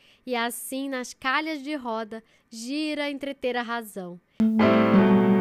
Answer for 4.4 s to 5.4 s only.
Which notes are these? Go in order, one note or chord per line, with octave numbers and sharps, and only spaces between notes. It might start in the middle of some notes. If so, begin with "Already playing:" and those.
Already playing: A3
A2 G3 C4 E4
B2 F#3 G3 A3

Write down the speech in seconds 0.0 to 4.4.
E assim, nas calhas de roda, gira entreter a razão,